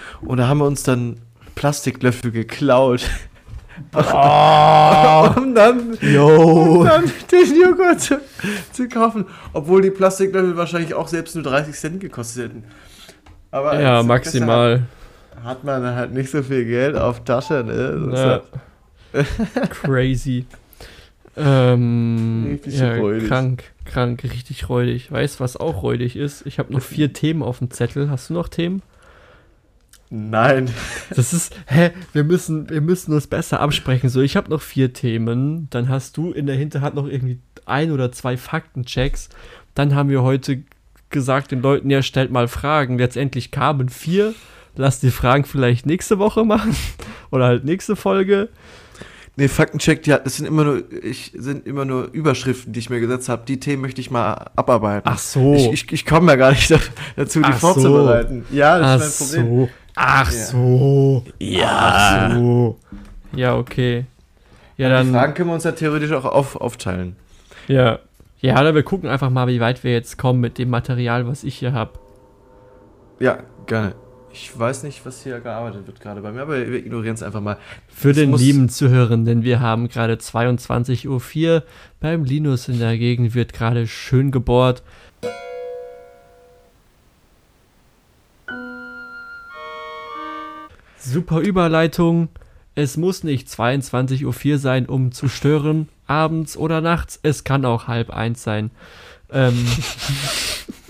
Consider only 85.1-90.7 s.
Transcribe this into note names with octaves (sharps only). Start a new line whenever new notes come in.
B4 C#5 D#5 F5
B3 F6 F#6
A#4 D#5 C#6
D#4 D5